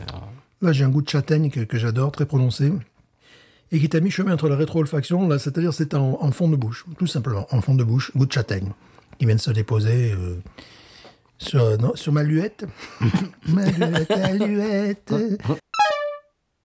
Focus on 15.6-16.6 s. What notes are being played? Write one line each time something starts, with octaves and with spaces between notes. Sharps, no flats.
E6
G#5
D#5
D5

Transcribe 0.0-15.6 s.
Là, j'ai un goût de châtaigne que, que j'adore, très prononcé. Et qui t'a mis chemin entre la rétro-olfaction, là, c'est-à-dire c'est en, en fond de bouche, tout simplement, en fond de bouche, goût de châtaigne, qui vient de se déposer sur, non, sur ma luette. ma luette, aluette.